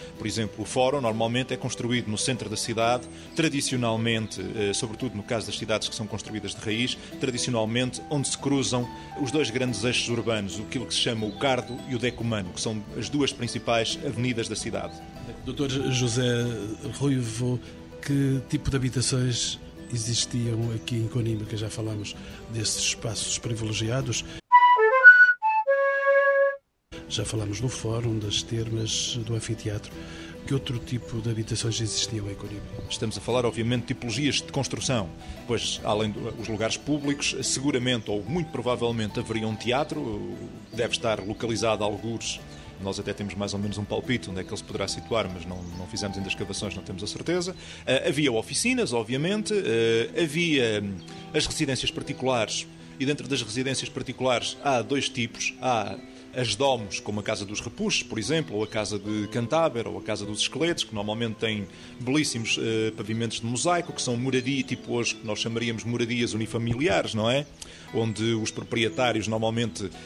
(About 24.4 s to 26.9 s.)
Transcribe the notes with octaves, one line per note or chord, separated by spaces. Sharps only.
B5
A4
C5
F#6
A5
C#5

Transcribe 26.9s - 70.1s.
já falámos do fórum, das termas, do anfiteatro, que outro tipo de habitações existiam em Coimbra? Estamos a falar, obviamente, de tipologias de construção, pois, além dos lugares públicos, seguramente ou muito provavelmente haveria um teatro, deve estar localizado a algures nós até temos mais ou menos um palpite onde é que ele se poderá situar, mas não, não fizemos ainda escavações, não temos a certeza. Uh, havia oficinas, obviamente, uh, havia hum, as residências particulares, e dentro das residências particulares há dois tipos. Há as domos, como a Casa dos Repuxos, por exemplo, ou a Casa de Cantáber, ou a Casa dos Esqueletos, que normalmente têm belíssimos uh, pavimentos de mosaico, que são moradia, tipo hoje, que nós chamaríamos moradias unifamiliares, não é? Onde os proprietários, normalmente